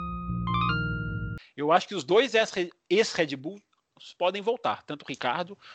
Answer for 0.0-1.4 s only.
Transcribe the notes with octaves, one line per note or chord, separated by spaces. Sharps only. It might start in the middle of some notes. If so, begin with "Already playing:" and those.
Already playing: C2 F3 D#6
A#1
A#1
A#1 C6
D6
D#6
D#3 F6
G#1
G#1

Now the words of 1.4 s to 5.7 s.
Eu acho que os dois ex-Red Bull podem voltar, tanto o Ricardo